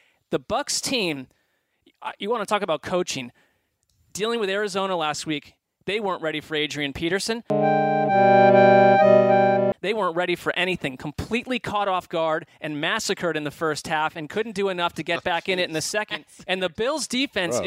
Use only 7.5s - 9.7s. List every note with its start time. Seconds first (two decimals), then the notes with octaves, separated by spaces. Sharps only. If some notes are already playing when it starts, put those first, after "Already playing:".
Already playing: D3 G#3
7.62 G5
8.07 B2 G3 G5
8.53 G5
8.98 B2 G3 D#5
9.29 G5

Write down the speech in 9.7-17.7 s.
They weren't ready for anything. Completely caught off guard and massacred in the first half and couldn't do enough to get oh, back in it in the second. And the Bills' defense Bro.